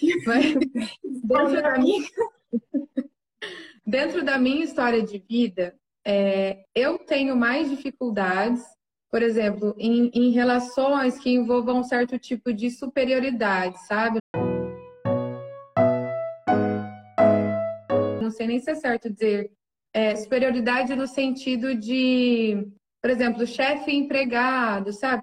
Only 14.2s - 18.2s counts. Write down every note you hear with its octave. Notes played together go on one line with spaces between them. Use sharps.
E2 B2 F#3 B3 B4
B2 B3 C#5
B2 B3 E5
G#2 G#3 B3 F#5
G#2 G#3 B3 E5
G#2 G#3 B3 C#5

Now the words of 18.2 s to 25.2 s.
Não sei nem se é certo dizer é, superioridade no sentido de por exemplo, chefe empregado, sabe?